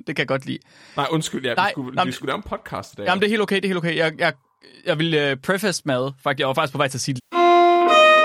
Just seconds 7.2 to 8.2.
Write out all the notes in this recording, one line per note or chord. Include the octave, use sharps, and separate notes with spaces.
F4
D#5